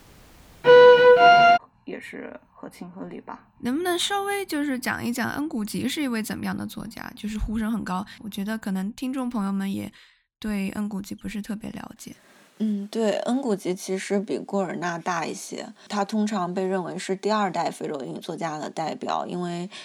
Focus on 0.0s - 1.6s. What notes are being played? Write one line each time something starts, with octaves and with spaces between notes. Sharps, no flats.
B4
F5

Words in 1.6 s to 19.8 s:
也是合情合理吧。能不能稍微就是讲一讲恩古吉是一位怎么样的作家？就是呼声很高，我觉得可能听众朋友们也对恩古吉不是特别了解。嗯，对，恩古吉其实比古尔纳大一些。他通常被认为是第二代非洲英语作家的代表，因为